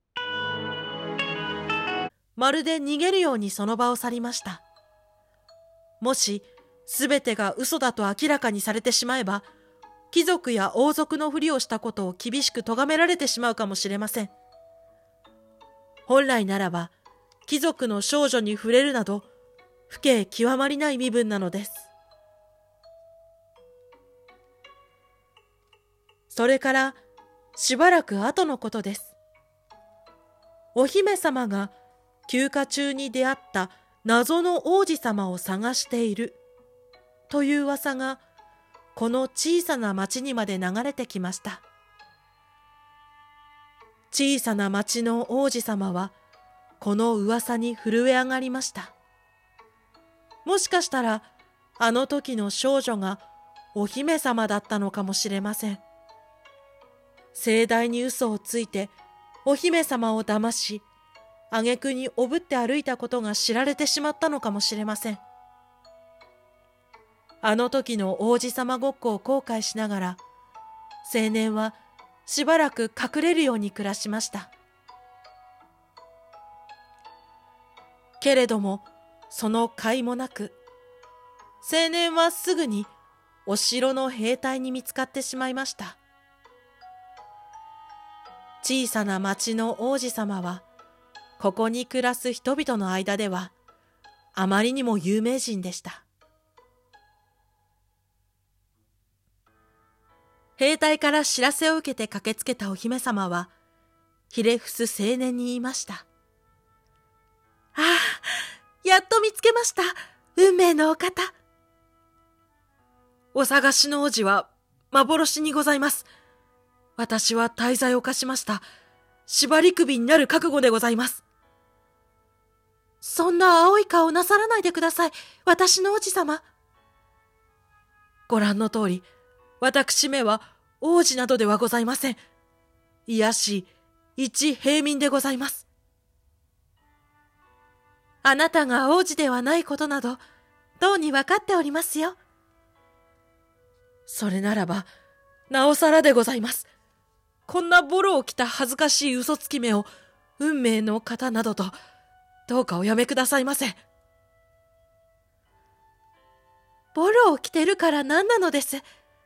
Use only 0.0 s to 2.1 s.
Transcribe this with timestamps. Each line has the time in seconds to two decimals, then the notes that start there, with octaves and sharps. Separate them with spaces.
0.17 G#2 D#3 A3 B4
0.68 E3 G#3 C#4 G#4
1.18 E2 D#3 G#3 D#4 G#4 C#5
1.36 B4
1.70 G#2 E3 B3 E4 G#4 A4
1.87 F#4